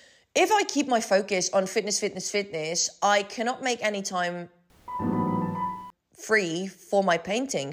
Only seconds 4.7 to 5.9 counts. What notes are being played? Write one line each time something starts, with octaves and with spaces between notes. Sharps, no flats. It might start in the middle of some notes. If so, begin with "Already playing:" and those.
B5
A1 G#2 F#3 B3 A5
B5
B5
A5
B5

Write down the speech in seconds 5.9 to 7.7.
free for my painting.